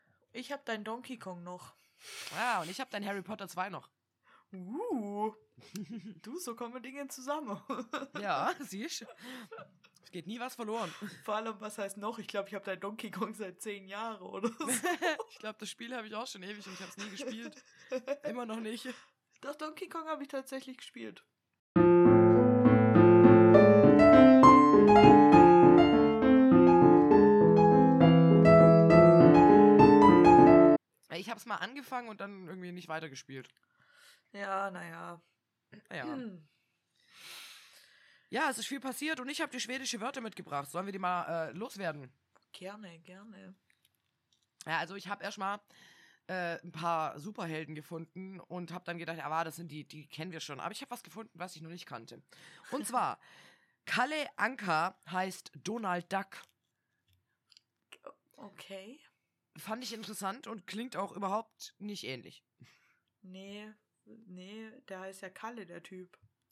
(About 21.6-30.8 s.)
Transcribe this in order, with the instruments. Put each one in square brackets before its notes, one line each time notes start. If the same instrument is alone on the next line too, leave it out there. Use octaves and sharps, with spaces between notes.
[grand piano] F3
A2
B3
A2
F3
A2
G#3 D5
D3
E5
C4
D3 C6
G#3
G#5
F5
D3 G#5
F3 G#5
D3
F5
A3
C4
F3
G#5
D3
G#3 A5
E3
G#5
C4
E3 F5
G#3
E5
E3
F3 E5
D3
G#5
G#3
D3 A5
B5
F3
G#5
D3
E5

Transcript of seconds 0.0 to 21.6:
Ich habe dein Donkey Kong noch. Ah, und ich habe dein Harry Potter 2 noch. Uh. du, so kommen Dinge zusammen. Ja, siehst du. Es geht nie was verloren. Vor allem, was heißt noch? Ich glaube, ich habe dein Donkey Kong seit zehn Jahren oder so. Ich glaube, das Spiel habe ich auch schon ewig und ich habe es nie gespielt. Immer noch nicht. Doch, Donkey Kong habe ich tatsächlich gespielt.